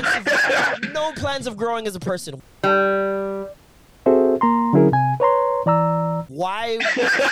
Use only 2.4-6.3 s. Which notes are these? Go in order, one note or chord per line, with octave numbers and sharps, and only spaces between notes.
G3
C4 F#4 G#4 A4 C5 E5
A#3 A#5 C6
D3 F#3 C#4 E4 G#4 A#4
C3 G#5
B4 C#5 A#5 C6
E3 D5 A#5 E6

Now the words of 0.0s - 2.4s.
no plans of growing as a person.